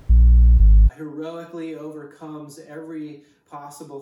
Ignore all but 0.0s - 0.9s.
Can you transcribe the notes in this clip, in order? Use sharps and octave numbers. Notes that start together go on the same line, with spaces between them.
A#1
G#1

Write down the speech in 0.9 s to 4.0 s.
heroically overcomes every possible